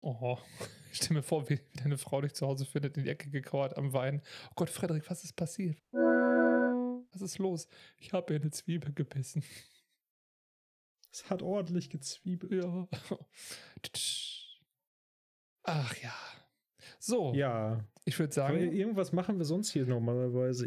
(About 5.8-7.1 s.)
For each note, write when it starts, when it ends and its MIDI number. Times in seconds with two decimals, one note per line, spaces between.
5.95 6.98 59
5.95 6.68 64
5.95 6.68 73
5.95 6.68 90